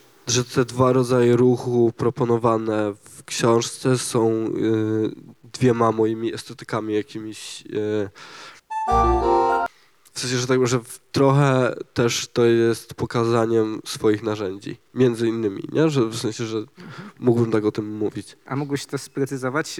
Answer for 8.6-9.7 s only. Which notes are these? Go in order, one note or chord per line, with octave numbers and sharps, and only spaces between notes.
A5
A#1 A#3 G4 F#5 D6
F4 A5
C4 G4 A#4
F5 F6